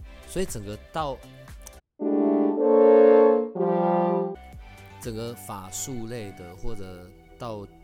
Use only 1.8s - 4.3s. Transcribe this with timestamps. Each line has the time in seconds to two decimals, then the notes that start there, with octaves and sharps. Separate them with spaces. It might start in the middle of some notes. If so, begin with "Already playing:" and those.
2.01 G#3 A3 D4 E4 F#4 G4
2.58 A#3 D4 A4 C5 C#5
3.57 F3 G3 G4